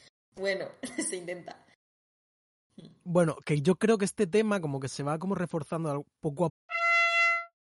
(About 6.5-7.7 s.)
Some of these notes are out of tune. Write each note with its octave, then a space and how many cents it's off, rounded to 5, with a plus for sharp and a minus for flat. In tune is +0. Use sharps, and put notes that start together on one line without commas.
F5 -45